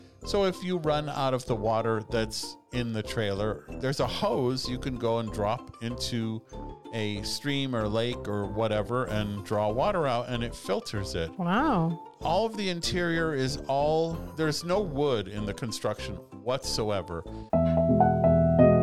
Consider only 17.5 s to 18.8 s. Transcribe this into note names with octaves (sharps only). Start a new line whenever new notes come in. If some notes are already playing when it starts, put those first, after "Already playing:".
E2 E5
E5
B2 G#3
F#5
E2 E5
B2 G#3 D#5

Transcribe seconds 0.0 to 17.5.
So if you run out of the water that's in the trailer, there's a hose you can go and drop into a stream or lake or whatever and draw water out and it filters it. Wow. All of the interior is all there's no wood in the construction whatsoever.